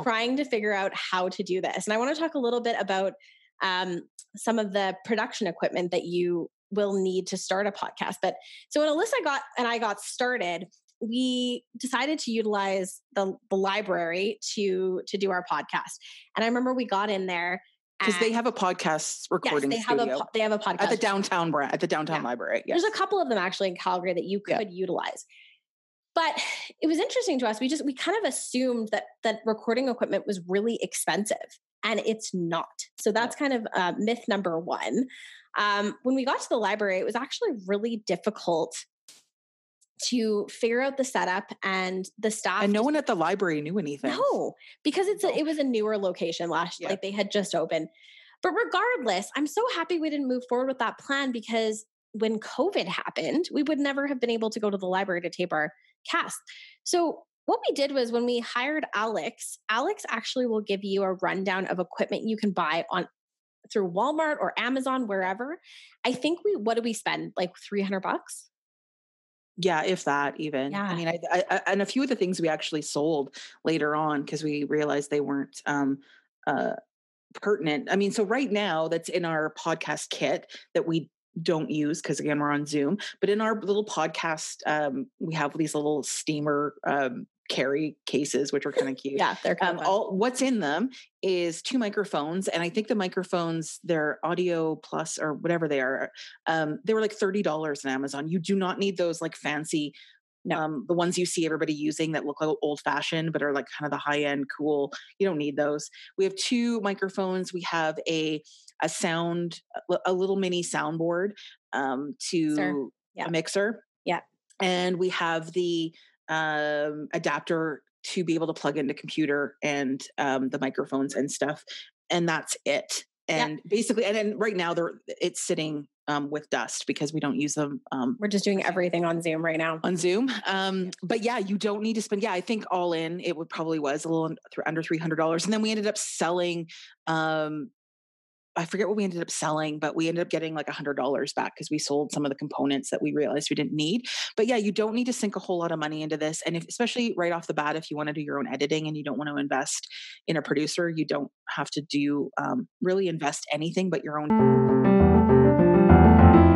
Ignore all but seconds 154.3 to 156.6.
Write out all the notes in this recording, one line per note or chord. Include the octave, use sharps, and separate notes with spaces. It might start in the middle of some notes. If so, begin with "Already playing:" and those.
Already playing: A3
C3
A3
C3
G3
E2
A3
C3
D4
F3
G3
E2
A3
F2
E4